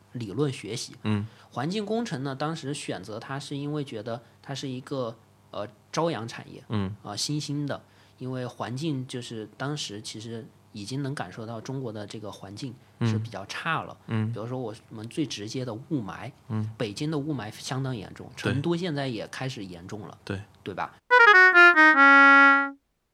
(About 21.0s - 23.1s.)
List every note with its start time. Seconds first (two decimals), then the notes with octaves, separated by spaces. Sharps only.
21.11 B4
21.19 A#4
21.26 G#4
21.34 F#4
21.54 F4
21.76 D#4
21.96 C#4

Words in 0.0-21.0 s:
理论学习，嗯，环境工程呢，当时选择它是因为觉得它是一个呃朝阳产业，嗯。啊、新兴的，因为环境就是当时其实已经能感受到中国的这个环境是比较差了。嗯比如说我们最直接的雾霾，嗯，北京的雾霾相当严重，对成都现在也开始严重了，对，对吧？